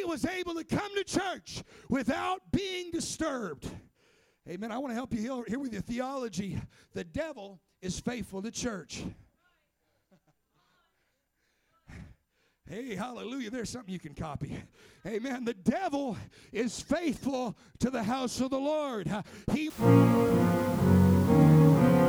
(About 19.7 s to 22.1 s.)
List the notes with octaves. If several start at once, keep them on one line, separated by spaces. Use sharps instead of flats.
A#2 F3 A#3 C#4
G#2 F3 B3
F#2 C#3 F#3 B3
F2 D#3 A#3 C#4
C#3 F3 B3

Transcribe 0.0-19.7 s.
was able to come to church without being disturbed. Amen. I want to help you here, with your theology. The devil is faithful to church. Hey, hallelujah. There's something you can copy. Amen. The devil is faithful to the house of the Lord. He